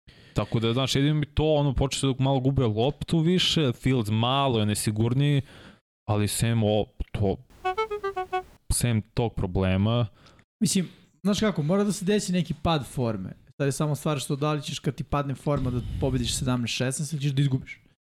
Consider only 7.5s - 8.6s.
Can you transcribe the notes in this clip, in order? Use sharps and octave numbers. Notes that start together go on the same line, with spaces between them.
F#4
A4
G#4
G4
F#4
F#4